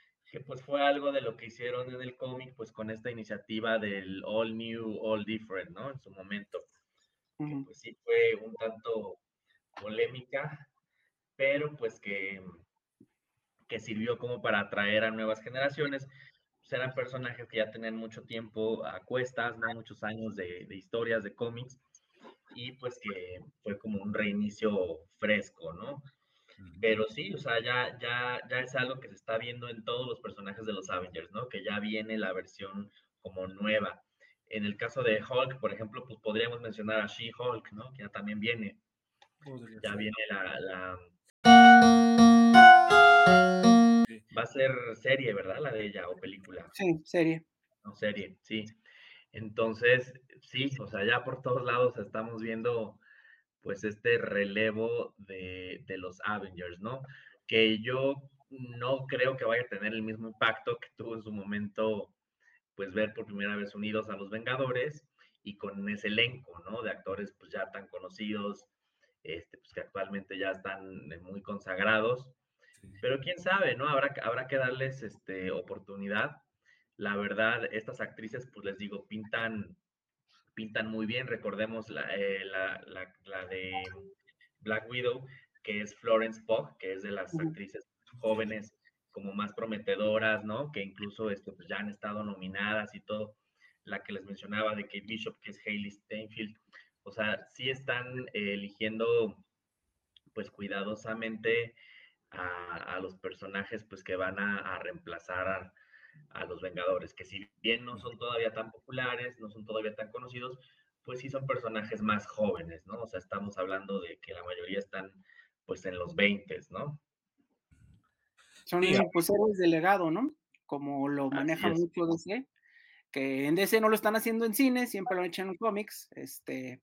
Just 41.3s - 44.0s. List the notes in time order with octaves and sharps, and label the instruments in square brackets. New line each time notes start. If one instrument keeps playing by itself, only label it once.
[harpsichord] A#3 [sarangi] F#5
[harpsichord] A#3
A#3
[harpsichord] F4 [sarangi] F#5
[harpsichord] G#4 [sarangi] F5
[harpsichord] F#3
A#3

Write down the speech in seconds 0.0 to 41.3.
que pues fue algo de lo que hicieron en el cómic, pues con esta iniciativa del All New, All Different, ¿no? En su momento. Que pues sí fue un tanto polémica, pero pues que que sirvió como para atraer a nuevas generaciones. Pues eran personajes que ya tenían mucho tiempo a cuestas, ¿no? muchos años de, historias, de cómics, y pues que fue como un reinicio fresco, ¿no? Pero sí, o sea, ya, ya, ya es algo que se está viendo en todos los personajes de los Avengers, ¿no? Que ya viene la versión como nueva. En el caso de Hulk, por ejemplo, pues podríamos mencionar a She-Hulk, ¿no? Que ya también viene. ya viene la,